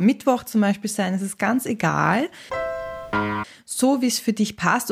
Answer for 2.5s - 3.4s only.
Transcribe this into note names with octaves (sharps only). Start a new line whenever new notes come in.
C5 E5
G#2 B5 F6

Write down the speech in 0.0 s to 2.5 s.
Mittwoch zum Beispiel sein. Es ist ganz egal,